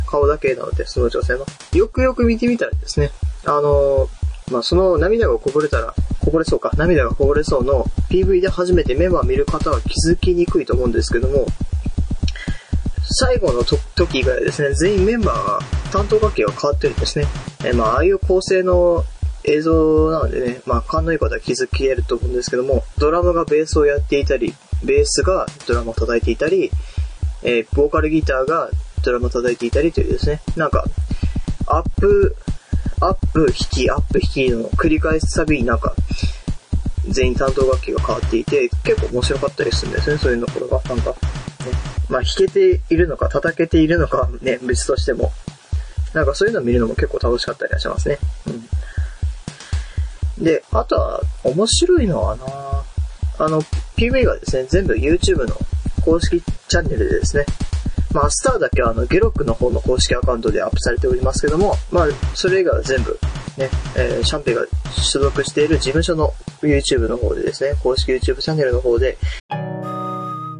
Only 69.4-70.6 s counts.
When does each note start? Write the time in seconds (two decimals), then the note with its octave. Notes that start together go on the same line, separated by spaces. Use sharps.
69.51 B2 D#3 F#3 D5 G#5
69.84 D#6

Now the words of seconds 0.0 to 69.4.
顔だけなので、その女性の。よくよく見てみたらですね、あのーまあ、その涙がこぼれたら、こぼれそうか、涙がこぼれそうの PV で初めてメンバー見る方は気づきにくいと思うんですけども、最後の時以外はですね、全員メンバーが担当楽器が変わってるんですね。えーまあ、ああいう構成の映像なのでね、まあ、勘のいい方は気づけると思うんですけども、ドラムがベースをやっていたり、ベースがドラムを叩いていたり、えーボーカルギターがドラムを叩いていたりというですね、なんか、アップ、アップ、弾き、アップ、弾きの繰り返すたびになんか、全員担当楽器が変わっていて、結構面白かったりするんですね、そういうところが。なんか、ね、まあ弾けているのか叩けているのかね、別としても、なんかそういうのを見るのも結構楽しかったりはしますね。うん。で、あとは、面白いのはなあの、PV がですね、全部 YouTube の 公式チャンネルでですね、まあ、スターだけはあの、ゲロックの方の公式アカウントでアップされておりますけども、まあ、それ以外は全部、ね、えーシャンペイが 所属している事務所の YouTube の方でですね、公式 YouTube チャンネルの方で